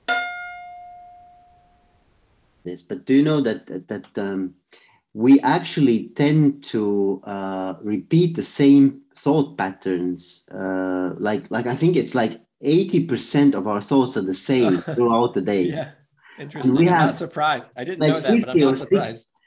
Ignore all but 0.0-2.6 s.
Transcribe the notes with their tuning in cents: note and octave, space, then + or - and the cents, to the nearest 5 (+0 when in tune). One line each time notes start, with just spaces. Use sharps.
F5 +30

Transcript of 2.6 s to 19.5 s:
this but do you know that that, that um, we actually tend to uh, repeat the same thought patterns uh, like like i think it's like 80% of our thoughts are the same throughout the day. Yeah, interesting. we I'm have, not surprised. I didn't like know that, but I'm not surprised.